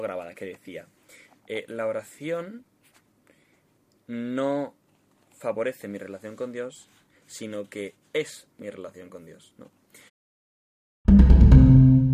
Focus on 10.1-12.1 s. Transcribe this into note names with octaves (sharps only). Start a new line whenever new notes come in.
G3
E3
E3
A2
C3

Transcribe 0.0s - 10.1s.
grabada, que decía, eh, la oración no favorece mi relación con Dios, sino que es mi relación con Dios, ¿no?